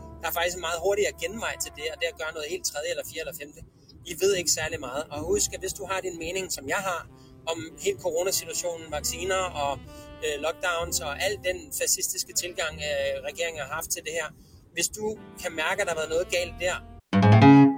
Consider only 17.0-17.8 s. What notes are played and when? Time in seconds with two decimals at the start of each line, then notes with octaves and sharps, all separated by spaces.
17.13 G2
17.22 G#2
17.32 A2
17.41 C#3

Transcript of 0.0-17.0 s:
der er faktisk en meget hurtigere genvej til det, og det at gøre noget helt tredje, eller fjerde, eller femte. I ved ikke særlig meget. Og husk, at hvis du har din mening, som jeg har, om hele coronasituationen, vacciner og øh, lockdowns og al den fascistiske tilgang, øh, regeringen har haft til det her, hvis du kan mærke, at der har været noget galt der,